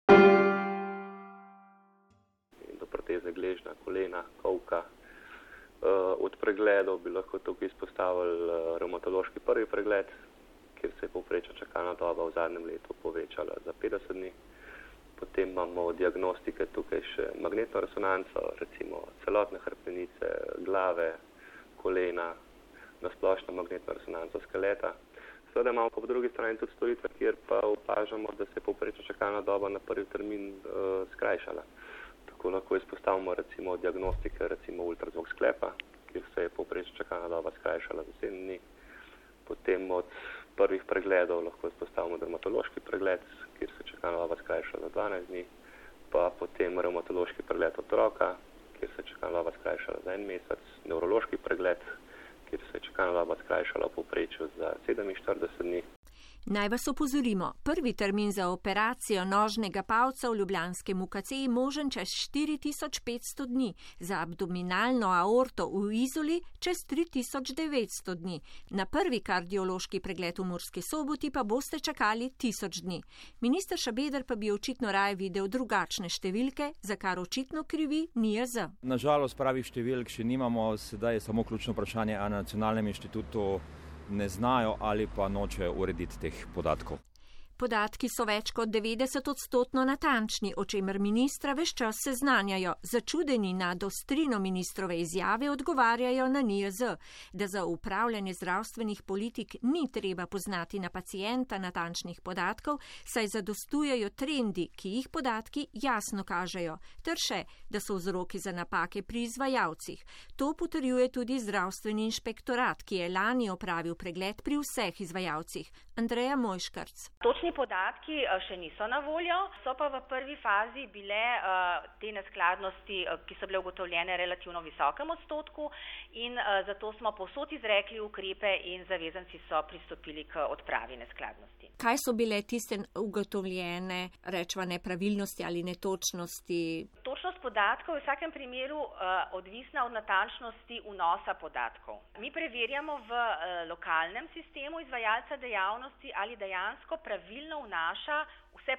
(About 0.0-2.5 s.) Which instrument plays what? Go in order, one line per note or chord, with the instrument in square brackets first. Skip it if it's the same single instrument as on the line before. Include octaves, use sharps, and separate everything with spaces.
[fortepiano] G3 F4 G4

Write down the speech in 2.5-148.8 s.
in do proteze gležna, kolena, kovka. Uh, od pregledov bi lahko tukaj izpostavili uh, reumatološki prvi pregled, kjer se je povprečna čakalna doba v zadnjem letu povečala za 50 dni. Potem imamo diagnostike tukaj še magnetno resonanco, recimo celotne hrbtenice, glave, kolena, na splošno magnetno resonanco skeleta. Seveda imamo pa po drugi strani tudi storitve, kjer pa opažamo, da se je povprečna čakalna doba na prvi termin uh, skrajšala. Tako lahko izpostavimo recimo diagnostike, recimo ultrazvok sklepa, kjer se je povprečna čakalna doba skrajšala za 7 dni. Potem od prvih pregledov lahko izpostavimo dermatološki pregled, kjer se čakalna doba skrajša za 12 dni, pa potem reumatološki pregled otroka, kjer se čakalna doba skrajša za en mesec, nevrološki pregled, kjer se je čakalna doba skrajšala v povprečju za 47 dni. Naj vas opozorimo, prvi termin za operacijo nožnega palca v Ljubljanskem UKC je možen čez 4500 dni, za abdominalno aorto v Izoli čez 3900 dni. Na prvi kardiološki pregled v Murski soboti pa boste čakali 1000 dni. Minister Šabeder pa bi očitno raje videl drugačne številke, za kar očitno krivi NIJZ. Nažalost, pravih številk še nimamo, sedaj je samo ključno vprašanje, a na nacionalnem inštitutu ne znajo ali pa nočejo urediti teh podatkov. Podatki so več kot 90 odstotno natančni, o čemer ministra veš čas seznanjajo. Začudeni nad ostrino ministrove izjave odgovarjajo na NIJZ, da za upravljanje zdravstvenih politik ni treba poznati na pacijenta natančnih podatkov, saj zadostujejo trendi, ki jih podatki jasno kažejo, ter še, da so vzroki za napake pri izvajalcih. To potrjuje tudi zdravstveni inšpektorat, ki je lani opravil pregled pri vseh izvajalcih. Andreja Mojškarc. Točni podatki še niso na voljo, so pa v prvi fazi bile te neskladnosti, ki so bile ugotovljene relativno visokem odstotku in zato smo posod izrekli ukrepe in zavezanci so pristopili k odpravi neskladnosti. Kaj so bile tiste ugotovljene, rečva, nepravilnosti ali netočnosti? Podatkov je v vsakem primeru odvisna od natančnosti vnosa podatkov. Mi preverjamo v lokalnem sistemu izvajalca dejavnosti ali dejansko pravilno vnaša vse